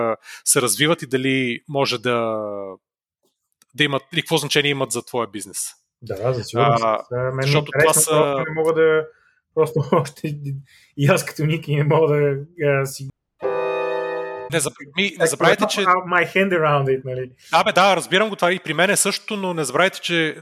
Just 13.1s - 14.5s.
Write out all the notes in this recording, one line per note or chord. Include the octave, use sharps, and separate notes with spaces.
E3 G4 C5 D#5 A5